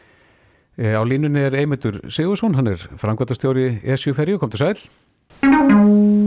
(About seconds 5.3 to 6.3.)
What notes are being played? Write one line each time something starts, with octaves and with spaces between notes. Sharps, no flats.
C#4
D#4
C#4
G#3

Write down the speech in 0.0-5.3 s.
Uh, á línunni er Eymundur Sigursson, hann er frangvæntastjóri ESU-ferju, kom til sæl.